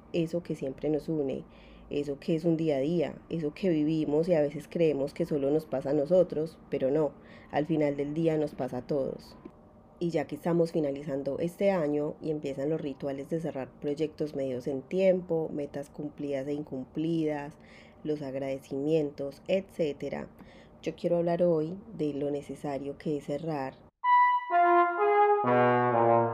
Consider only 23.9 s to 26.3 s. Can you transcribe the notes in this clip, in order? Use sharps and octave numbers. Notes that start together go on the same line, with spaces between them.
B5
F4
G#4
B2
A#2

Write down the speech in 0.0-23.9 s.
eso que siempre nos une eso que es un día a día, eso que vivimos y a veces creemos que solo nos pasa a nosotros, pero no, al final del día nos pasa a todos. Y ya que estamos finalizando este año y empiezan los rituales de cerrar proyectos medios en tiempo, metas cumplidas e incumplidas, los agradecimientos, etc., yo quiero hablar hoy de lo necesario que es cerrar